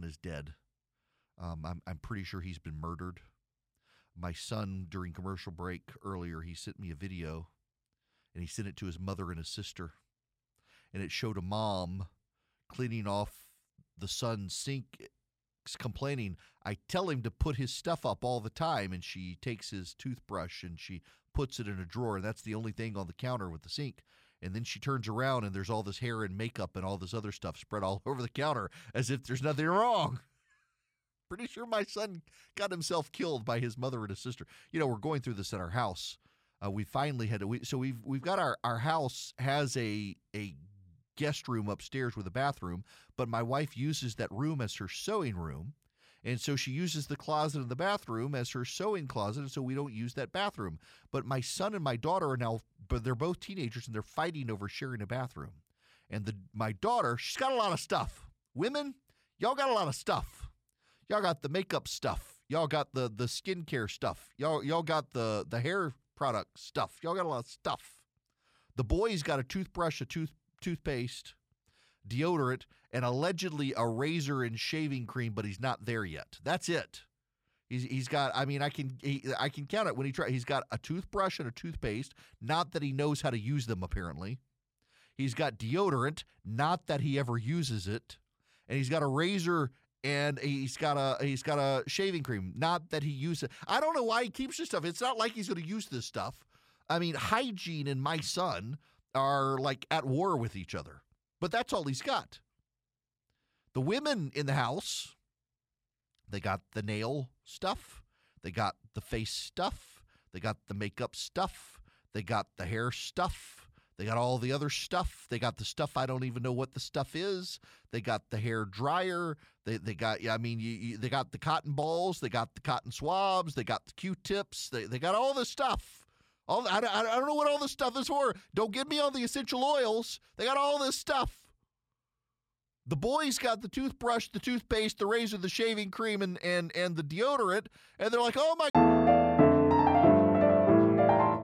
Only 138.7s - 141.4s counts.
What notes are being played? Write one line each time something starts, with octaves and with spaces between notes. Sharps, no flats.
E2 E3 A3 F5 A5
D5 F5
F2 D3 A3 E5
A#5
A5
G5
F5
G2 F3 A3 E5
E5
D5
E5
A2 E3 G3
D5 F5
G5 A#5
A5 C6